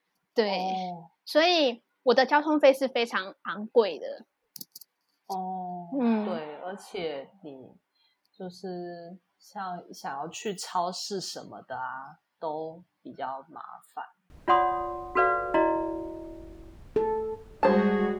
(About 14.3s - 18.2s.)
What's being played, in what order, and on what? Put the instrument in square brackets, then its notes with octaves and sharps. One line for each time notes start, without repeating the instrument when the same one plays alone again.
[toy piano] F4 C#5 D5 F#5 C6 D#6
F#4 A4 B4 D5 F5
E4 F#4 D5 D#5 A#5
[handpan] A4
[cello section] G3 G#3 F#4 [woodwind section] G#4 [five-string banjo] C5 A5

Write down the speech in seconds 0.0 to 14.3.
对，哦。所以我的交通费是非常昂贵的。哦，嗯。对，而且你就是像想要去超市什么的啊，都比较麻烦。